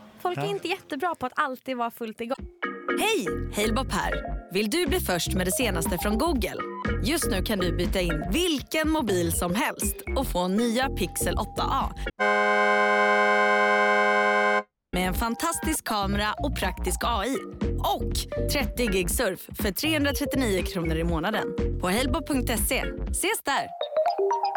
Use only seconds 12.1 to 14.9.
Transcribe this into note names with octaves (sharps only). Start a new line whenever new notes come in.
G#3 C5 F#5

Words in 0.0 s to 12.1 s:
Folk är inte jättebra på att alltid vara fullt igång. Hej! Halebop här. Vill du bli först med det senaste från Google? Just nu kan du byta in vilken mobil som helst och få nya Pixel 8A